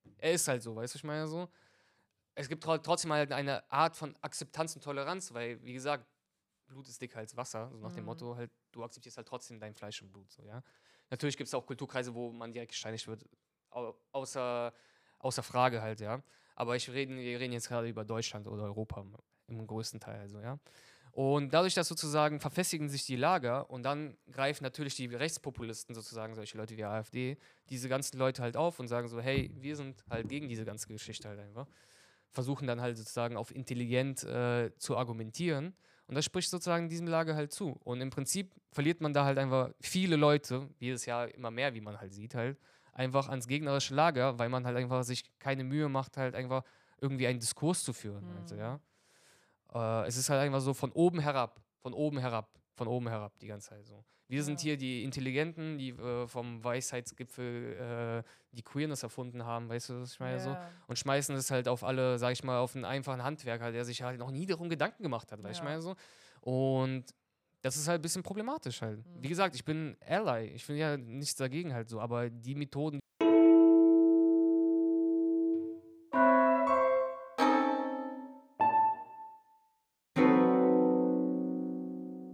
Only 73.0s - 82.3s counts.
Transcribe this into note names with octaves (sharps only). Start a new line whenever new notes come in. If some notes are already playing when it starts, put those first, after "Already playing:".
E4 A4
C4 C#5 E5 B5 F#6
C5 C#6
C4 C#4 D#4 A4
A5
F#3 C4 D#4 F#4 A4 B4